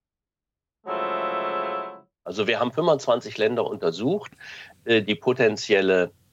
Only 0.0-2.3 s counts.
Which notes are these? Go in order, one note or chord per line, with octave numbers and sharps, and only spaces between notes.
C#3 F3 F#3 G#3 A3 E4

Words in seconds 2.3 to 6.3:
Also wir haben 25 Länder untersucht, die potenzielle